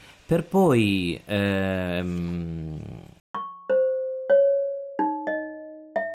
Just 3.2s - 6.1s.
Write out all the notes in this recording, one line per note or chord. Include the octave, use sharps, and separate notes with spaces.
C#6
C5
C#5
D#4
D#5
E5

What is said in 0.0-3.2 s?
per poi, ehm,